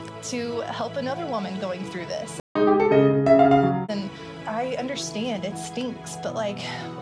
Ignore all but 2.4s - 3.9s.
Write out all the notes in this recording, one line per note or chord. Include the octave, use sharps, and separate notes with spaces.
G#3 D#4
G4
G#3
A4
C#3 D#5
C#3
C#3 E5
F5
C#3
F5
F#3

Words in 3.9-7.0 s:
And I understand it stinks, but like,